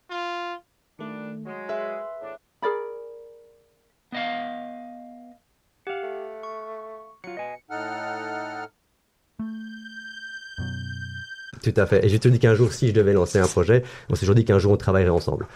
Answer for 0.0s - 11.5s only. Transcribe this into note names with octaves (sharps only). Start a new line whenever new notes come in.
F4
A#2 D#3 G3 A3 D4
F#3 G#3
G#4 B4 E5 C6
E2 A2 D4
G#4 A#4 D5 B5
B3 D#5 F5
G4 F5 F#5
A3
C#6
F#3 F4 C#7
B2 D#5 G#5
A2 D#4 A4 F#5 F6
A3 G6
F#2 B2 F#3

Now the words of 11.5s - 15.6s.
tout à fait. Et j'ai toujours dit qu'un jour, si je devais lancer un projet, on s'est toujours dit qu'un jour, on travaillerait ensemble.